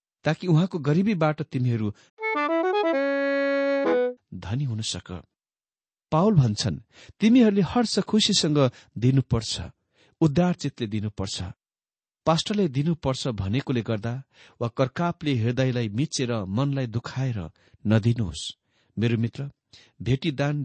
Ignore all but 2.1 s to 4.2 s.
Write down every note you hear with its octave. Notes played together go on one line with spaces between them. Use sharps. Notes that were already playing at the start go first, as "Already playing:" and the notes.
A4
D4
E4
F#4
G#4
E4
C#4
E3 G#3 B3